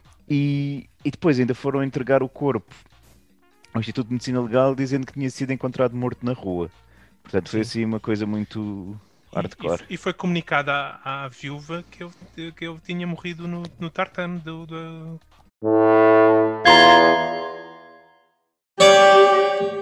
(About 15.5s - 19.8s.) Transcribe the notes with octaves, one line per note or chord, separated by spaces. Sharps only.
A2
E2 F4 A#5 C6 G#6
G4 C#5 D5 D6